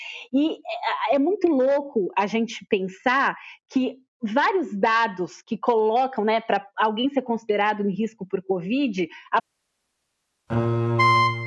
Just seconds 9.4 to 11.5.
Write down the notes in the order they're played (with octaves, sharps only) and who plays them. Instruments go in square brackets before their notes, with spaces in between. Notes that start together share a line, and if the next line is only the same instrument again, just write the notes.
[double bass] A#2
[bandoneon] C6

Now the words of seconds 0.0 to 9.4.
E é, é muito louco a gente pensar que vários dados que colocam, né, para alguém ser considerado em risco por Covid, a